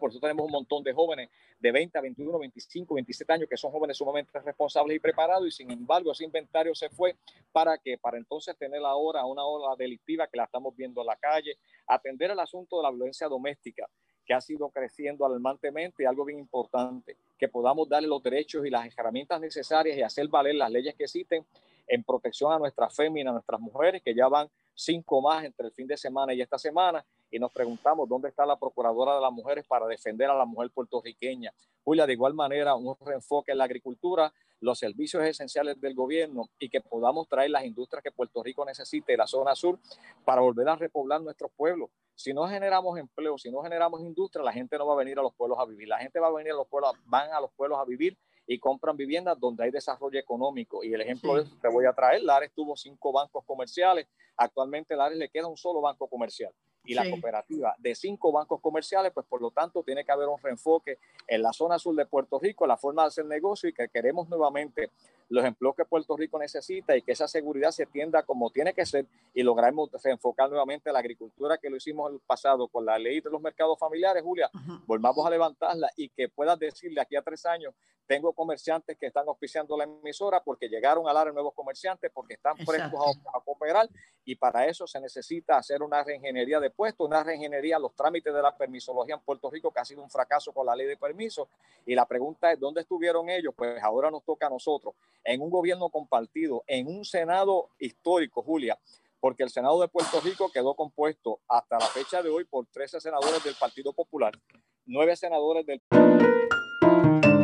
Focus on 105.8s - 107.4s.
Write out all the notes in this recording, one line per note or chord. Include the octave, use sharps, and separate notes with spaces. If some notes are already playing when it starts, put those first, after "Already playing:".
F3 A#3 B3 D4 D#4
A#4 B4
F6
F3 D#4 E4
D#3
G#2 D3 D5 E7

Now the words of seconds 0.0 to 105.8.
por eso tenemos un montón de jóvenes de 20 a 21, 25, 27 años que son jóvenes sumamente responsables y preparados y sin embargo ese inventario se fue para que para entonces tener ahora una ola delictiva que la estamos viendo en la calle, atender el asunto de la violencia doméstica que ha sido creciendo alarmantemente, algo bien importante, que podamos darle los derechos y las herramientas necesarias y hacer valer las leyes que existen en protección a nuestras féminas, a nuestras mujeres, que ya van cinco más entre el fin de semana y esta semana, y nos preguntamos dónde está la Procuradora de las Mujeres para defender a la mujer puertorriqueña. Julia, de igual manera, un reenfoque en la agricultura, los servicios esenciales del gobierno y que podamos traer las industrias que Puerto Rico necesite, la zona sur, para volver a repoblar nuestros pueblos. Si no generamos empleo, si no generamos industria, la gente no va a venir a los pueblos a vivir. La gente va a venir a los pueblos, van a los pueblos a vivir y compran viviendas donde hay desarrollo económico. Y el ejemplo de te voy a traer, Lares tuvo cinco bancos comerciales, actualmente Lares le queda un solo banco comercial. Y la cooperativa de cinco bancos comerciales, pues por lo tanto tiene que haber un reenfoque en la zona sur de Puerto Rico, la forma de hacer negocio y que queremos nuevamente los empleos que Puerto Rico necesita y que esa seguridad se tienda como tiene que ser y logramos reenfocar nuevamente la agricultura que lo hicimos en el pasado con la ley de los mercados familiares, Julia, volvamos a levantarla y que puedas decirle aquí a tres años, tengo comerciantes que están auspiciando la emisora porque llegaron a dar nuevos comerciantes, porque están prestos a, cooperar y para eso se necesita hacer una reingeniería de puestos, una reingeniería los trámites de la permisología en Puerto Rico que ha sido un fracaso con la ley de permiso y la pregunta es, ¿dónde estuvieron ellos? Pues ahora nos toca a nosotros en un gobierno compartido, en un Senado histórico, Julia, porque el Senado de Puerto Rico quedó compuesto hasta la fecha de hoy por 13 senadores del Partido Popular, nueve senadores del